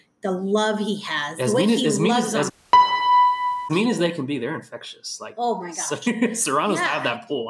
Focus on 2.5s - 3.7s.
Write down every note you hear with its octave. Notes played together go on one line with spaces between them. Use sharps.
B5